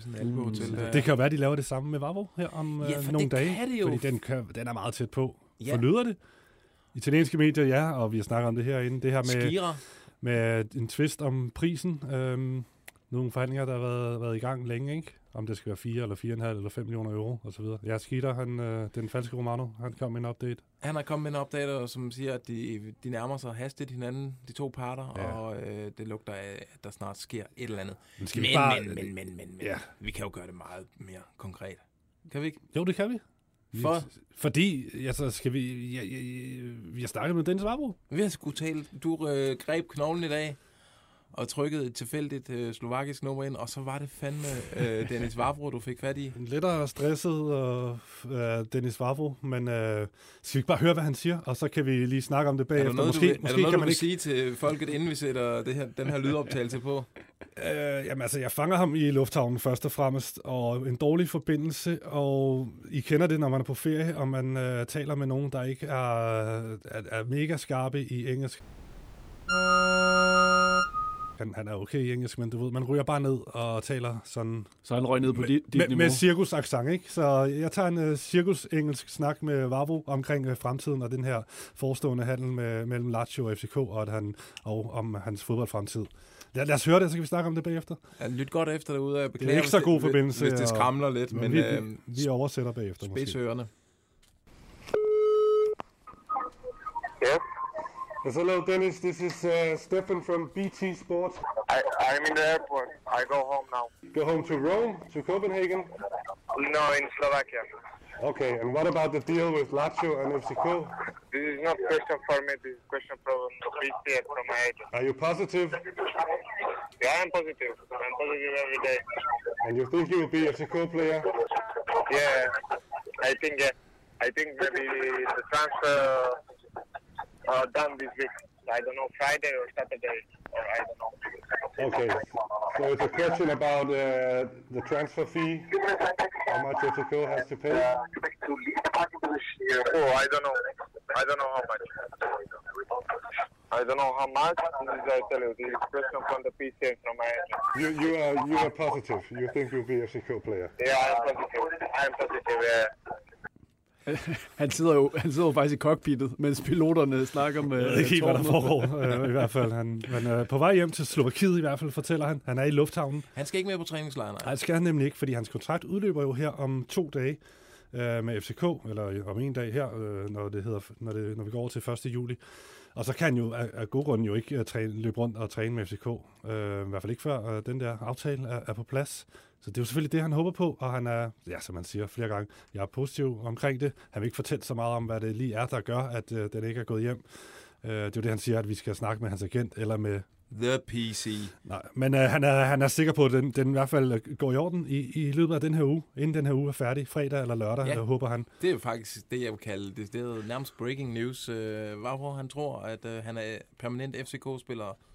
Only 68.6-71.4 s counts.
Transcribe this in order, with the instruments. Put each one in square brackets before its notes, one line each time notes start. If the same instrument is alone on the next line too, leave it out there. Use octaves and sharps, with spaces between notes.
[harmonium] F#3 [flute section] D#6 [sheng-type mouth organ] F6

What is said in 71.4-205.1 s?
Han, han er okay i engelsk, men du ved, man ryger bare ned og taler sådan Så han røg ned på dit, dit med, niveau. med cirkusaccent, ikke? Så jeg tager en uh, cirkus-engelsk snak med Vavo omkring uh, fremtiden og den her forestående handel med, mellem Lazio og FCK, og, at han, og om hans fodboldfremtid. Lad, lad os høre det, så kan vi snakke om det bagefter. Ja, lyt godt efter derude, og jeg Det beklager, er ikke så god det, forbindelse. Hvis det skramler lidt, men, vi, øh, vi, vi oversætter bagefter måske. Yes, hello Dennis, this is uh, Stefan from BT Sports. I, I'm in the airport. I go home now. Go home to Rome, to Copenhagen. No, in Slovakia. Okay, and what about the deal with Lazio and FCK? This is not question for me. This is question from PC and from my agent. Are you positive? Yeah, I'm positive. I'm positive every day. And you think you will be a FCK player? Yeah, I think yeah. I think maybe the transfer uh, done this week. I don't know Friday or Saturday or I don't know. Okay, so it's a question about uh, the transfer fee, how much FCK has to pay. Oh, I don't know. I don't know how much. I don't know how much. This I tell you. This question from the PC and from my agent. You, you, are, you are positive, you think you'll be a FCK player? Yeah, I'm positive. I'm positive. Yeah. Han sidder jo han sidder jo faktisk i cockpittet, mens piloterne snakker med Jeg ved ikke helt, hvad der foregår, øh, i hvert fald. Han, men øh, på vej hjem til Slovakiet i hvert fald, fortæller han. Han er i lufthavnen. Han skal ikke med på træningslejren. Nej, det skal han nemlig ikke, fordi hans kontrakt udløber jo her om to dage øh, med FCK, eller om en dag her, øh, når, det hedder, når, det, når vi går over til 1. juli. Og så kan han jo af, af gode jo ikke øh, træne, løbe rundt og træne med FCK. Øh, I hvert fald ikke før øh, den der aftale er, er på plads. Så det er jo selvfølgelig det, han håber på, og han er, ja, som man siger flere gange, jeg er positiv omkring det. Han vil ikke fortælle så meget om, hvad det lige er, der gør, at øh, den ikke er gået hjem. Uh, det er jo det, han siger, at vi skal snakke med hans agent, eller med The PC. Nej, men øh, han, er, han er sikker på, at den, den i hvert fald øh, går i orden i, i løbet af den her uge. Inden den her uge er færdig, fredag eller lørdag, Ja. ja. håber han. Det er jo faktisk det, jeg vil kalde det. Det er nærmest breaking news. Øh, hvorfor han tror, at øh, han er permanent FCK-spiller